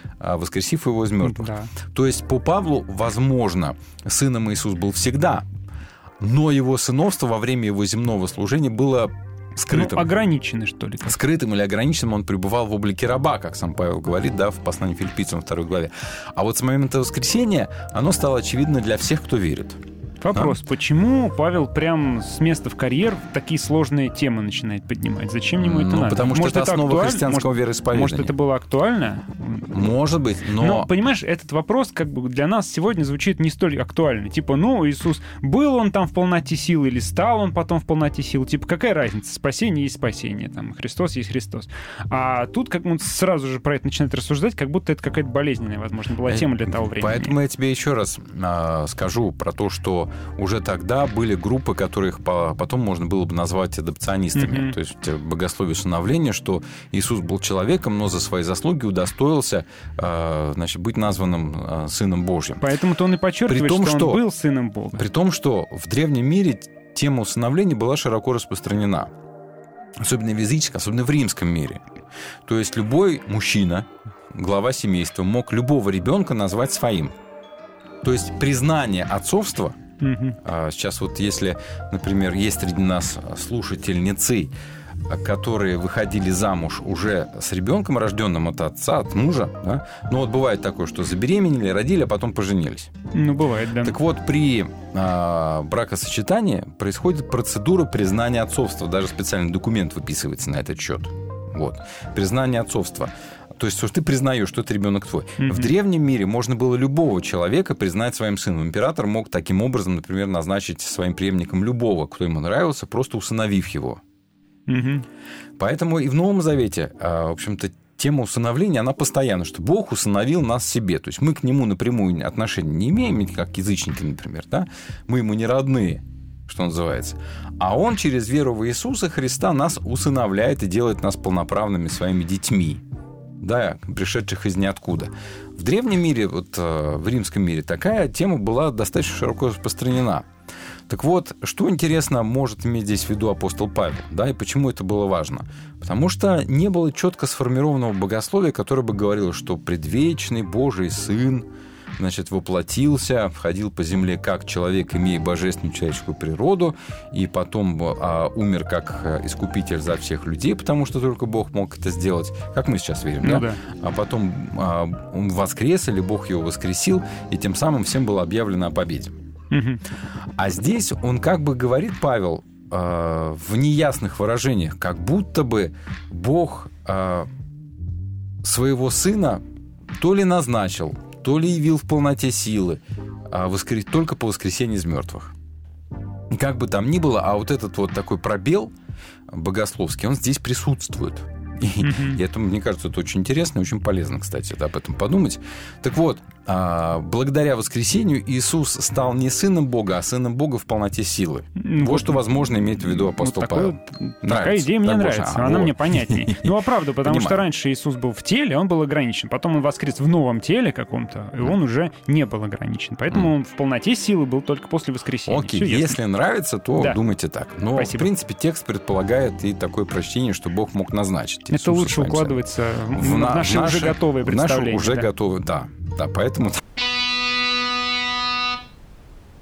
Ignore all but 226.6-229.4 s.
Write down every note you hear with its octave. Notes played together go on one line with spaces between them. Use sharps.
B3 B4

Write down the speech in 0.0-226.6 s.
воскресив его из мертвых. Да. То есть по Павлу, возможно, сыном Иисус был всегда, но его сыновство во время его земного служения было скрытым. Ну, ограничены, что ли. как. Скрытым или ограниченным он пребывал в облике раба, как сам Павел говорит, да, в послании филиппийцам второй главе. А вот с момента воскресения оно стало очевидно для всех, кто верит. Вопрос, почему Павел прям с места в карьер такие сложные темы начинает поднимать? Зачем ему это Ну, надо? потому что это основа актуально? христианского может, вероисповедания. Может, это было актуально? Может быть, но... Но, понимаешь, этот вопрос как бы для нас сегодня звучит не столь актуально. Типа, ну, Иисус, был он там в полноте сил или стал он потом в полноте сил? Типа, какая разница? Спасение есть спасение, там, Христос есть Христос. А тут как он сразу же про это начинает рассуждать, как будто это какая-то болезненная, возможно, была тема для того времени. Э, Поэтому я тебе еще раз а, скажу про то, что уже тогда были группы, которых по- потом можно было бы назвать адапционистами. Мгм. То есть э, богословие усыновления, что Иисус был человеком, но за свои заслуги удостоился а, значит, быть названным а, Сыном Божьим. Поэтому-то он и подчеркивает, При том, что, что- он был сыном Бога. При том, что в древнем мире тема усыновления была широко распространена. Особенно в языческом, особенно в римском мире. То есть любой мужчина, глава семейства, мог любого ребенка назвать своим. То есть признание отцовства А Сейчас вот если, например, есть среди нас слушательницы, которые выходили замуж уже с ребенком, рожденным от отца, от мужа, да? ну вот бывает такое, что забеременели, родили, а потом поженились. Ну, бывает, да. Так вот, при а, бракосочетании происходит процедура признания отцовства. Даже специальный документ выписывается на этот счет. Вот. Признание отцовства. То есть, что ты признаешь, что это ребенок твой. Мгм. В древнем мире можно было любого человека признать своим сыном. Император мог таким образом, например, назначить своим преемником любого, кто ему нравился, просто усыновив его. Мгм. Поэтому и в Новом Завете, а, в общем-то, тема усыновления, она постоянно, что Бог усыновил нас себе. То есть мы к нему напрямую отношения не имеем, как язычники, например, да? Мы ему не родные, что называется. А он через веру в Иисуса Христа нас усыновляет и делает нас полноправными своими детьми, да, пришедших из ниоткуда. В древнем мире, вот э, в римском мире, такая тема была достаточно широко распространена. Так вот, что интересно может иметь здесь в виду апостол Павел, да, и почему это было важно? Потому что не было четко сформированного богословия, которое бы говорило, что предвечный Божий Сын, значит, воплотился, входил по земле как человек, имея божественную человеческую природу, и потом а, умер как э, искупитель за всех людей, потому что только Бог мог это сделать, как мы сейчас верим, Ну да? да. А потом а, он воскрес, или Бог его воскресил, и тем самым всем было объявлено о победе. Мгм. А здесь он как бы говорит, Павел, э, в неясных выражениях, как будто бы Бог э, своего сына то ли назначил, то ли явил в полноте силы а воскре- только по воскресении из мертвых. Как бы там ни было, а вот этот вот такой пробел богословский, он здесь присутствует. И, и это, мне кажется, это очень интересно и очень полезно, кстати, да, об этом подумать. Так вот, благодаря воскресению Иисус стал не сыном Бога, а сыном Бога в полноте силы. Ну, вот вот. что, возможно, имеет в виду апостол такое- Павел. Такая Нравится, идея мне Боже. нравится, А, она вот. мне понятнее. Ну, а правда, потому что Понимаю. раньше Иисус был в теле, он был ограничен. Потом он воскрес в новом теле каком-то, и он уже не был ограничен. Поэтому он в полноте силы был только после воскресения. Окей, если нравится, то Да. думайте так. Но, Спасибо. в принципе, текст предполагает и такое прочтение, что Бог мог назначить. Это Иисуса лучше своим укладывается в, В на- в наши уже готовые в наши представления. уже да. готовы, да. Да, поэтому